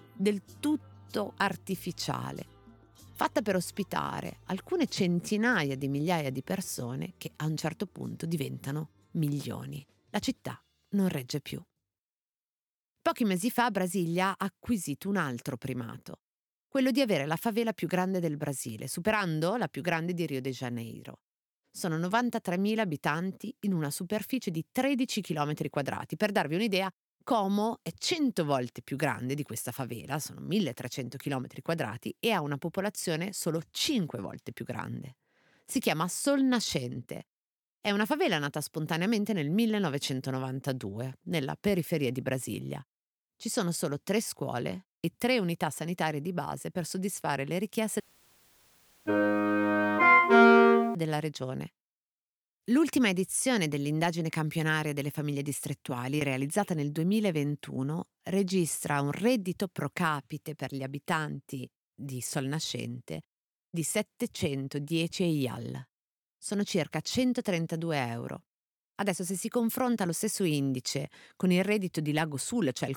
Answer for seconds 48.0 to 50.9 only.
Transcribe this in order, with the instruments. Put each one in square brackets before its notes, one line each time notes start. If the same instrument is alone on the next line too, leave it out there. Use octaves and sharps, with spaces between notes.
[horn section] G#2 D#4
[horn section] B3 F4 [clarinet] C6
[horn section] A#3 [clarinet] G4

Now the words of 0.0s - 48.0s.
del tutto artificiale, fatta per ospitare alcune centinaia di migliaia di persone che a un certo punto diventano milioni. La città non regge più. Pochi mesi fa Brasilia ha acquisito un altro primato, quello di avere la favela più grande del Brasile, superando la più grande di Rio de Janeiro. Sono 93.000 abitanti in una superficie di 13 km quadrati. Per darvi un'idea, Como è 100 volte più grande di questa favela, sono 1300 km quadrati e ha una popolazione solo 5 volte più grande. Si chiama Sol Nascente. È una favela nata spontaneamente nel 1992, nella periferia di Brasilia. Ci sono solo tre scuole e tre unità sanitarie di base per soddisfare le richieste